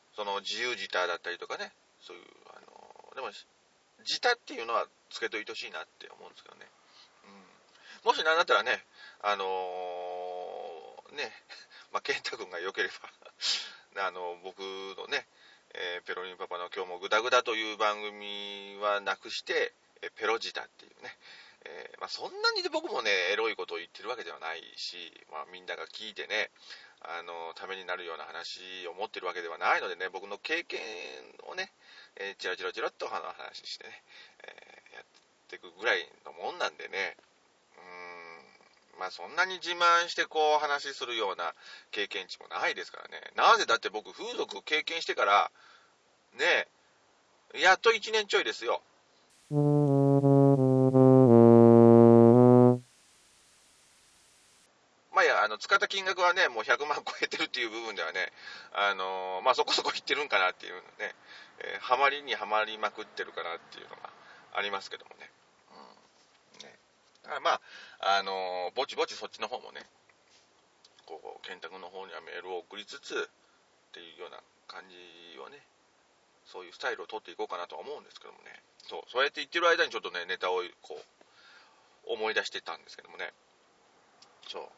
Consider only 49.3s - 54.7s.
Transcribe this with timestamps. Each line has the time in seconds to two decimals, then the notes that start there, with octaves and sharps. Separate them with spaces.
49.52 D3
49.87 C#3
50.22 C#3
50.57 C3
50.92 C3
51.27 A#2
52.33 B2